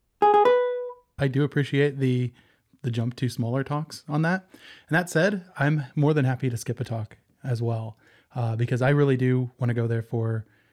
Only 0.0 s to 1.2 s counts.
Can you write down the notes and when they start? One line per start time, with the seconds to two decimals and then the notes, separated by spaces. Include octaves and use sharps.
0.22 G#4
0.34 G#4
0.45 B4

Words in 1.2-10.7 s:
I do appreciate the the jump to smaller talks on that. And that said, I'm more than happy to skip a talk as well uh, because I really do want to go there for